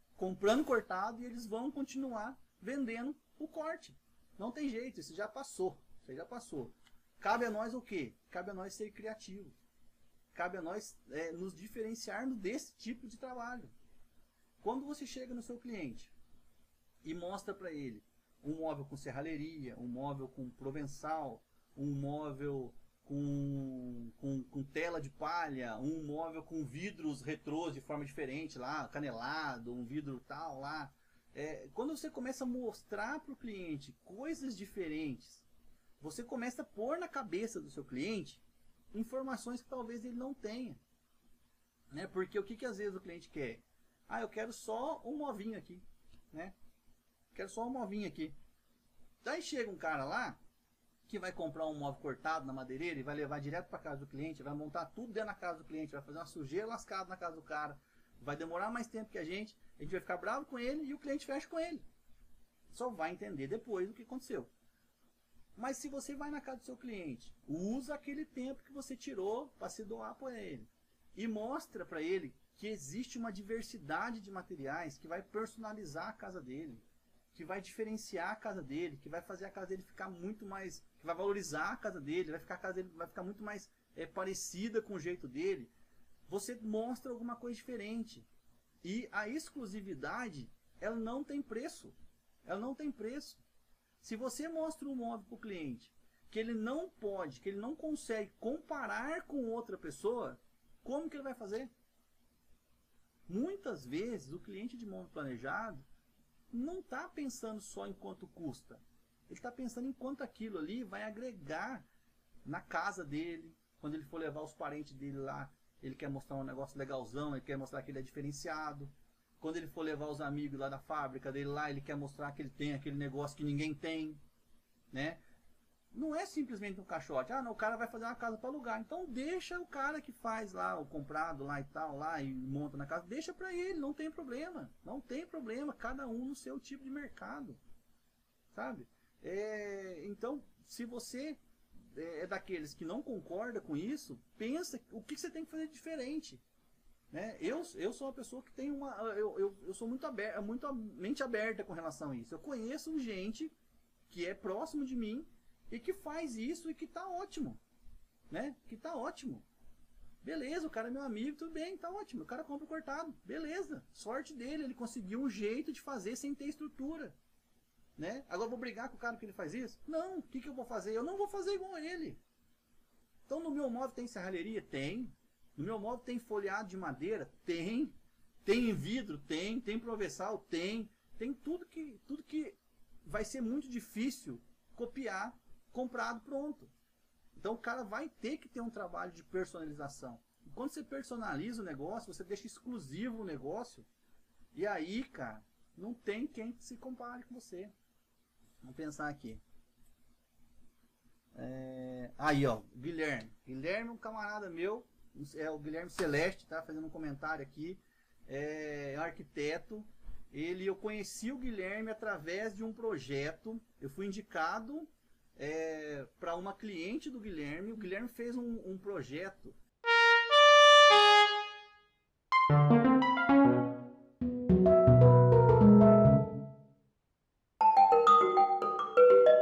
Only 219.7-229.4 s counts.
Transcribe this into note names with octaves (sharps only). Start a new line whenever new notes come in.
A#4
D5
G#4
C6
D3
A#3
C4
B5
F5
C#4
B2
B3
F#3
E5
B2
B4
A#4
A4
G#3
E5
C#3
A5
G5
A#4
D#6
F#4
G5
A4
D6
B4
G4
D#5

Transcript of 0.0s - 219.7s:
comprando cortado e eles vão continuar vendendo o corte. Não tem jeito, isso já passou. Isso já passou. Cabe a nós o quê? Cabe a nós ser criativos. Cabe a nós é, nos diferenciarmos desse tipo de trabalho. Quando você chega no seu cliente e mostra para ele um móvel com serralheria, um móvel com provençal, um móvel com, com, com, tela de palha, um móvel com vidros retrôs de forma diferente lá, canelado, um vidro tal lá. É, quando você começa a mostrar para o cliente coisas diferentes, você começa a pôr na cabeça do seu cliente informações que talvez ele não tenha. Né? Porque o que, que às vezes o cliente quer? Ah, eu quero só um movinho aqui. Né? Quero só um movinho aqui. Daí chega um cara lá, que vai comprar um móvel cortado na madeireira e vai levar direto para casa do cliente, vai montar tudo dentro da casa do cliente, vai fazer uma sujeira lascada na casa do cara, vai demorar mais tempo que a gente, a gente vai ficar bravo com ele e o cliente fecha com ele. Só vai entender depois o que aconteceu. Mas se você vai na casa do seu cliente, usa aquele tempo que você tirou para se doar para ele e mostra para ele que existe uma diversidade de materiais que vai personalizar a casa dele, que vai diferenciar a casa dele, que vai fazer a casa dele ficar muito mais, que vai valorizar a casa dele, vai ficar a casa dele vai ficar muito mais é, parecida com o jeito dele. Você mostra alguma coisa diferente. E a exclusividade, ela não tem preço. Ela não tem preço. Se você mostra um móvel para o cliente que ele não pode, que ele não consegue comparar com outra pessoa, como que ele vai fazer? Muitas vezes o cliente de móvel planejado não está pensando só em quanto custa. Ele está pensando em quanto aquilo ali vai agregar na casa dele. Quando ele for levar os parentes dele lá, ele quer mostrar um negócio legalzão, ele quer mostrar que ele é diferenciado. Quando ele for levar os amigos lá da fábrica dele lá, ele quer mostrar que ele tem aquele negócio que ninguém tem. Né? não é simplesmente um caixote. Ah, não, o cara vai fazer uma casa para alugar. Então deixa o cara que faz lá o comprado lá e tal, lá e monta na casa, deixa para ele, não tem problema. Não tem problema, cada um no seu tipo de mercado. Sabe? É, então, se você é, é daqueles que não concorda com isso, pensa o que você tem que fazer diferente. Né? Eu, eu sou uma pessoa que tem uma. Eu, eu, eu sou muito, aberta, muito mente aberta com relação a isso. Eu conheço gente que é próximo de mim e que faz isso e que tá ótimo. Né? Que tá ótimo. Beleza, o cara é meu amigo, tudo bem, tá ótimo. O cara compra cortado. Beleza. Sorte dele, ele conseguiu um jeito de fazer sem ter estrutura. Né? Agora vou brigar com o cara que ele faz isso? Não, o que, que eu vou fazer? Eu não vou fazer igual a ele. Então no meu móvel tem serralheria? Tem. No meu móvel tem folhado de madeira? Tem. Tem vidro? Tem. Tem provessal? Tem. Tem tudo que, tudo que vai ser muito difícil copiar comprado pronto. Então o cara vai ter que ter um trabalho de personalização. E quando você personaliza o negócio, você deixa exclusivo o negócio, E aí, cara, não tem quem se compare com você. Vamos pensar aqui. É... Aí, ó, Guilherme. Guilherme é um camarada meu, é o Guilherme Celeste, tá fazendo um comentário aqui. É arquiteto. Ele, eu conheci o Guilherme através de um projeto. Eu fui indicado é, para uma cliente do Guilherme. O Guilherme fez um, um projeto